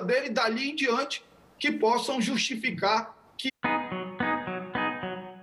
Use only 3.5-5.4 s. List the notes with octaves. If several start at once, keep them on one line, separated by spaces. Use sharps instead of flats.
B3 D#4 G#4
F#3
B3 D#4 G#4
F#3
B3 D#4 G#4
F#3